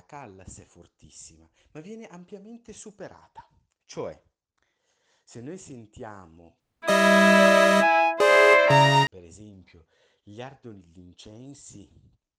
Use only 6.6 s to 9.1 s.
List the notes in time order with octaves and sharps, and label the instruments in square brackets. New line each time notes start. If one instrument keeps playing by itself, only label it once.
[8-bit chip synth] G3 D#5 D#6 [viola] E4
[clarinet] D5
G#5
[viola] E4 C5 [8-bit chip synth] G#4 [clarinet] D5
[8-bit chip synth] C#3 [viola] A#5